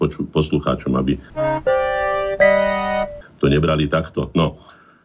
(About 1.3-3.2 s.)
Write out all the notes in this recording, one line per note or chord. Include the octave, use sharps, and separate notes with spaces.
C#3 D#4
G4 C5 D5
G3 D5 D#5 F#5 B6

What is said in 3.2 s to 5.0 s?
to nebrali takto. No